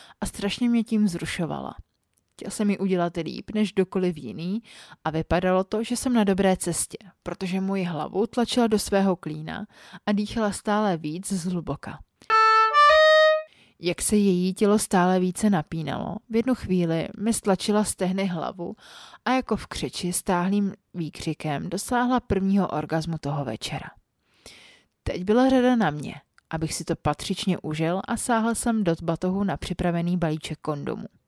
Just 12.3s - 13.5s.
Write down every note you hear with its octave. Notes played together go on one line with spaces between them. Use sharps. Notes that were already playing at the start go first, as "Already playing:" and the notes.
Already playing: A4
D5
D#5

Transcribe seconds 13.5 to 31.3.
Jak se její tělo stále více napínalo, v jednu chvíli mi stlačila stehny hlavu a jako v křiči stáhlým výkřikem dosáhla prvního orgazmu toho večera. Teď byla řada na mě, abych si to patřičně užil a sáhl jsem do batohu na připravený balíček kondomu.